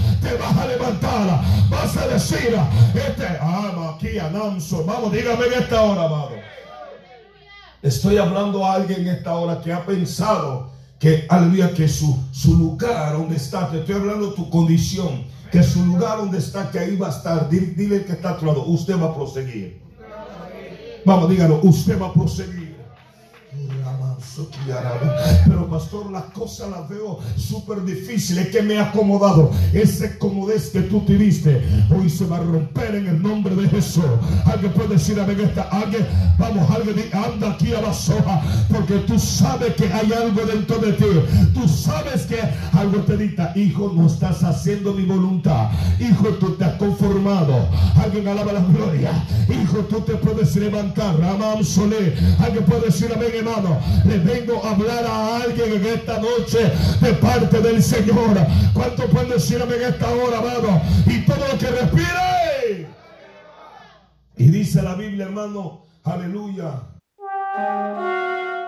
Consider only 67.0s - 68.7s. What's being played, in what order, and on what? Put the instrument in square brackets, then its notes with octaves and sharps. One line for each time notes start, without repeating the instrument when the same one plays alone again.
[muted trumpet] G4
[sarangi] G#3
[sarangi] F#4 [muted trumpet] F5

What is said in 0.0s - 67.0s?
te vas a levantar, vas a decir, este, ama aquí, anamso. Vamos, dígame en esta hora amado. Estoy hablando a alguien en esta hora que ha pensado que, aleluya, que su, su lugar donde está, te estoy hablando de tu condición, que su lugar donde está, que ahí va a estar. Dile, que está a tu lado, usted va a proseguir. Vamos, dígalo, usted va a proseguir. Pero pastor, las cosas las veo súper difíciles que me he acomodado. Ese comodez que tú tuviste hoy se va a romper en el nombre de Jesús. Alguien puede decir a ver esta, alguien, vamos, alguien anda aquí a la soja porque tú sabes que hay algo dentro de ti. Tú sabes que algo te dicta, hijo, no estás haciendo mi voluntad. Hijo, tú te has conformado. Alguien alaba la gloria. Hijo, tú te puedes levantar. Alguien puede decir amén, hermano vengo a hablar a alguien en esta noche de parte del Señor. ¿Cuánto pueden decirme en esta hora, amado? Y todo lo que respire. Y dice la Biblia, hermano, aleluya,